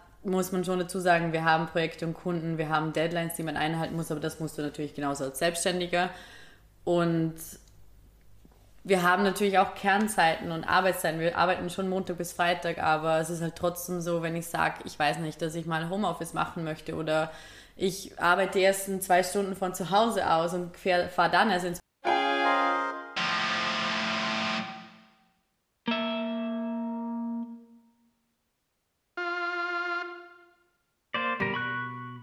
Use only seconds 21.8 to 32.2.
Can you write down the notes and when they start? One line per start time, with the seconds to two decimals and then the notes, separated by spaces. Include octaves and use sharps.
22.05 C#4 F4 G#4 F5 G5 G#5
22.45 A#4 C5 D#5
23.17 A2 F3
25.88 A#3 E5
29.17 F4
31.14 A#3 C5 D5
31.40 B2 G3 A#4
31.54 B5 C#6 F#6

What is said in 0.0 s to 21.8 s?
muss man schon dazu sagen, wir haben Projekte und Kunden, wir haben Deadlines, die man einhalten muss, aber das musst du natürlich genauso als Selbstständiger. Und wir haben natürlich auch Kernzeiten und Arbeitszeiten. Wir arbeiten schon Montag bis Freitag, aber es ist halt trotzdem so, wenn ich sage, ich weiß nicht, dass ich mal Homeoffice machen möchte oder ich arbeite die ersten zwei Stunden von zu Hause aus und fahre dann erst ins